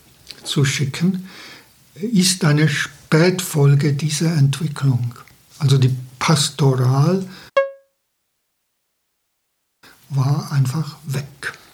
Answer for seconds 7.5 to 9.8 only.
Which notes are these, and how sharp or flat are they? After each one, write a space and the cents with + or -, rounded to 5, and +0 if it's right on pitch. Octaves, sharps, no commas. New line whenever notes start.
C#5 -20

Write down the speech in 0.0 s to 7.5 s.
zu schicken, ist eine Spätfolge dieser Entwicklung. Also die Pastoral